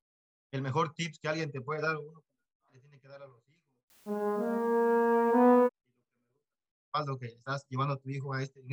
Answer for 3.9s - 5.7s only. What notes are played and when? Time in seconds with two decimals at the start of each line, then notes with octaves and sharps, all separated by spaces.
4.07 G#3
4.38 A#3
5.32 B3